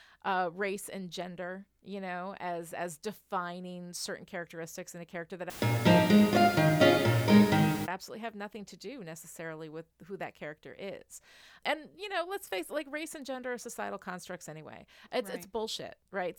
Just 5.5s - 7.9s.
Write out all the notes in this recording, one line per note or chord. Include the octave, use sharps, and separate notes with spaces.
A#2
F3 A#3 D#4
G#3
F4 C#5 F5
D#3
C#4 F4 G#4 D#5
A#2
G#3 D#4 A#4
D#3